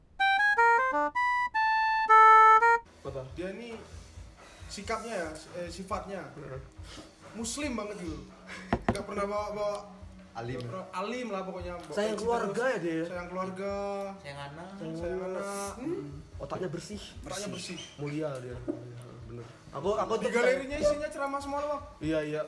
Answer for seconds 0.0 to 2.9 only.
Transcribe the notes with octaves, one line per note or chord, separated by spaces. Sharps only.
G5
G#5
A#4
C5
D4
B5
A5
A4
A#4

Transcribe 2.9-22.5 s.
Apa? dia ini sikapnya ya eh, sifatnya muslim banget gitu nggak pernah bawa bawa Alim. nggak pernah- alim lah pokoknya Sayang keluarga terus. ya dia? sayang keluarga Sayang anak. sayang anak Otaknya bersih, Otaknya bersih mulia dia. Iya, Bener. Aku aku di tuh galerinya isinya ceramah semua loh bang Iya iya.